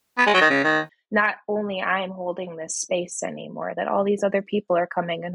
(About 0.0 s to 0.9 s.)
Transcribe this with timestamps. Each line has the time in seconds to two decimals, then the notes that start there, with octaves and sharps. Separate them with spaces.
0.18 B3
0.27 G#3
0.34 F#3
0.41 D#3
0.50 C#3
0.64 D#3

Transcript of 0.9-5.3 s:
not only I'm holding this space anymore, that all these other people are coming and